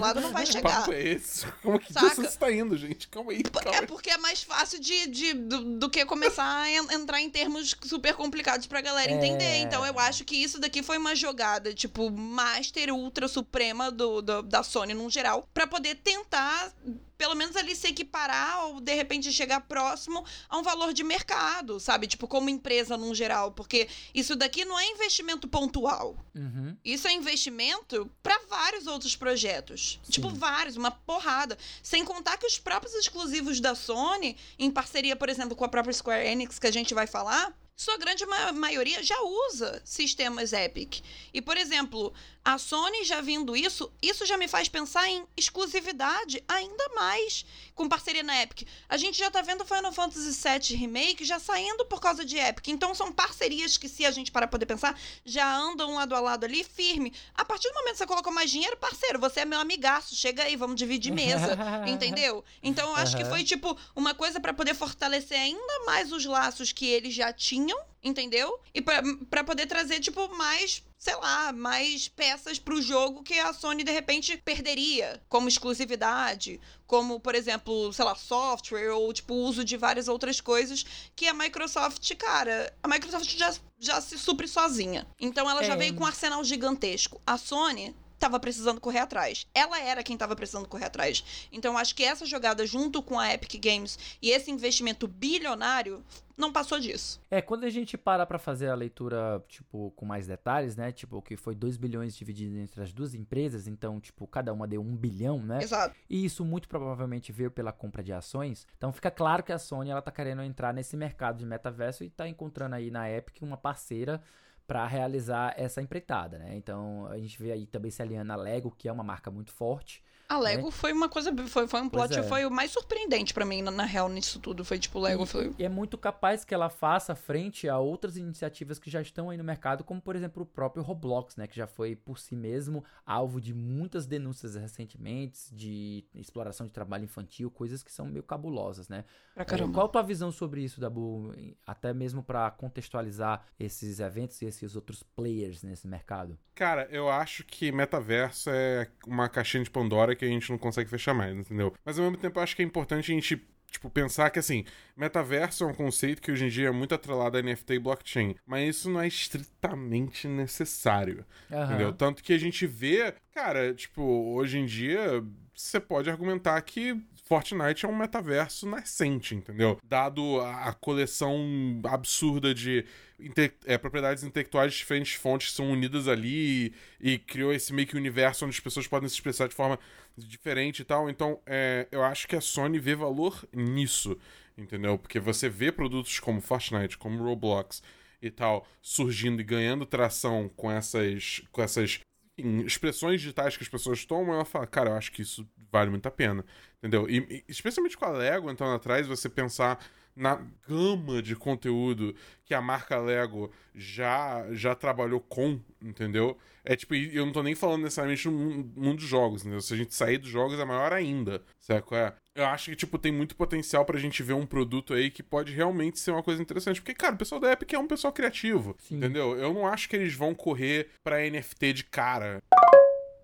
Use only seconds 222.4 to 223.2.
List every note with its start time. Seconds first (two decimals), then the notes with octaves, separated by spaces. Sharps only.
222.52 F#5
222.57 D6
222.63 F5
222.68 C6
222.73 C#5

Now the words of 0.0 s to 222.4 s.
lado não vai Que chegar. papo é esse? Como que Saca? você está indo, gente? Calma aí, calma É aí. porque é mais fácil de, de- do, do que começar a en- entrar em termos super complicados pra galera É. entender. Então eu acho que isso daqui foi uma jogada, tipo, master, ultra suprema do, do- da Sony num geral, pra poder tentar, pelo menos ali, se equiparar ou de repente chegar próximo a um valor de mercado, sabe? Tipo, como empresa num geral. Porque isso daqui não é investimento pontual. Uhum. Isso é investimento para vários outros projetos. Sim. Tipo, vários, uma porrada. Sem contar que os próprios exclusivos da Sony, em parceria, por exemplo, com a própria Square Enix, que a gente vai falar, sua grande ma- maioria já usa sistemas Epic. E, por exemplo, a Sony já vindo isso, isso já me faz pensar em exclusividade ainda mais com parceria na Epic. A gente já tá vendo Final Fantasy VII Remake já saindo por causa de Epic. Então são parcerias que, se a gente parar pra poder pensar, já andam lado a lado ali firme. A partir do momento que você colocou mais dinheiro, parceiro, você é meu amigaço, chega aí, vamos dividir mesa. entendeu? Então eu acho que foi tipo uma coisa pra poder fortalecer ainda mais os laços que eles já tinham, entendeu? E pra pra poder trazer tipo mais, sei lá, mais peças pro jogo que a Sony de repente perderia, como exclusividade, como por exemplo, sei lá, software ou tipo uso de várias outras coisas que a Microsoft, cara, a Microsoft já já se supre sozinha. Então ela já É. veio com um arsenal gigantesco. A Sony tava precisando correr atrás. Ela era quem tava precisando correr atrás. Então acho que essa jogada junto com a Epic Games e esse investimento bilionário não passou disso. É, quando a gente para pra fazer a leitura, tipo, com mais detalhes, né? Tipo, que foi 2 bilhões divididos entre as duas empresas, então, tipo, cada uma deu 1 bilhão, né? Exato. E isso muito provavelmente veio pela compra de ações. Então fica claro que a Sony ela tá querendo entrar nesse mercado de metaverso e tá encontrando aí na Epic uma parceira para realizar essa empreitada, né? Então a gente vê aí também se aliando a Lego, que é uma marca muito forte. A Lego foi uma coisa, foi, foi um plot, é. foi o mais surpreendente pra mim, na, na real, nisso tudo. Foi tipo, Lego foi... E é muito capaz que ela faça frente a outras iniciativas que já estão aí no mercado, como por exemplo o próprio Roblox, né? Que já foi por si mesmo alvo de muitas denúncias recentemente de exploração de trabalho infantil, coisas que são meio cabulosas, né? Pra É, caramba. Qual a tua visão sobre isso, Dabu? Até mesmo para contextualizar esses eventos e esses outros players nesse mercado. Cara, eu acho que metaverso é uma caixinha de Pandora que a gente não consegue fechar mais, entendeu? Mas ao mesmo tempo eu acho que é importante a gente, tipo, pensar que assim, metaverso é um conceito que hoje em dia é muito atrelado a NFT e blockchain, mas isso não é estritamente necessário. Aham. Entendeu? Tanto que a gente vê, cara, tipo, hoje em dia você pode argumentar que Fortnite é um metaverso nascente, entendeu? Dado a, coleção absurda de inte- é, propriedades intelectuais de diferentes fontes são unidas ali e, e criou esse meio que universo onde as pessoas podem se expressar de forma diferente e tal. Então, é, eu acho que a Sony vê valor nisso, entendeu? Porque você vê produtos como Fortnite, como Roblox e tal surgindo e ganhando tração com essas com essas enfim, expressões digitais que as pessoas tomam, ela fala, cara, eu acho que isso vale muito a pena, entendeu? E, e especialmente com a Lego, então atrás, você pensar na gama de conteúdo que a marca Lego já já trabalhou com, entendeu? É tipo, eu não tô nem falando necessariamente no mundo dos jogos, entendeu? Se a gente sair dos jogos é maior ainda, certo? É. Eu acho que, tipo, tem muito potencial pra gente ver um produto aí que pode realmente ser uma coisa interessante. Porque, cara, o pessoal da Epic é um pessoal criativo, Sim. entendeu? Eu não acho que eles vão correr pra NFT de cara,